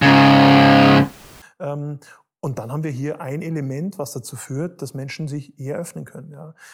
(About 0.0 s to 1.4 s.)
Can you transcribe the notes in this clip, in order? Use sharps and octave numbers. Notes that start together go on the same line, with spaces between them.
G#2 C#3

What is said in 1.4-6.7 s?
Ähm, und dann haben wir hier ein Element, was dazu führt, dass Menschen sich eher öffnen können. Ja.